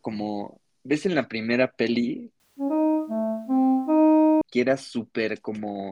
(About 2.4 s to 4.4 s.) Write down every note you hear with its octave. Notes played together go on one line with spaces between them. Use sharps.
C#4
D#4
A3
C4
D#4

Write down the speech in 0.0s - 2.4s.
como. ¿Ves en la primera peli?